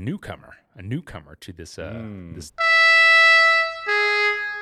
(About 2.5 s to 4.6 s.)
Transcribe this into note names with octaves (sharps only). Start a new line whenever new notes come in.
E5
G#4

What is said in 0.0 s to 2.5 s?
newcomer, a newcomer to this uh, mm. this